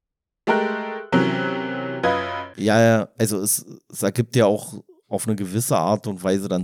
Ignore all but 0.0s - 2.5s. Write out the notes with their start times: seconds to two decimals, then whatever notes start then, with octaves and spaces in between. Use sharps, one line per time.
0.47 G#3 A3 G4 A#4 F#6
1.12 C3 E3 F#3 C#4 A#4
2.03 F#2 F4 B4 D#5 D#6 G#6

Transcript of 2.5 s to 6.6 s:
Ja, ja, also es, es ergibt ja auch auf eine gewisse Art und Weise dann